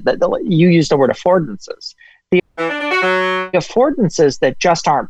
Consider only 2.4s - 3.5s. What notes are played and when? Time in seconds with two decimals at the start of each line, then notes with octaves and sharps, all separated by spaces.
2.59 E3
2.69 D4
2.80 D4
2.91 F#4
3.01 F#3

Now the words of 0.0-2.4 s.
that, that you use the word affordances, the